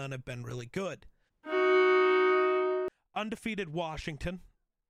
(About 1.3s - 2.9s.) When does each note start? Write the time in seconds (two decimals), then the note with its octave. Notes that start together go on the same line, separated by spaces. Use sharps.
1.46 D#4 F#4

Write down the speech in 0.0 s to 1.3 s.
and have been really good.